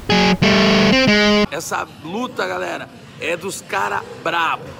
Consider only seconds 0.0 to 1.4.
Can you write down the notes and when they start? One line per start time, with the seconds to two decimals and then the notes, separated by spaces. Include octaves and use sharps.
0.10 F#3 G#4
0.43 G3 A3
0.92 C4
1.08 G#3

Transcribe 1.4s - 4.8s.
Essa luta, galera, é dos caras brabos.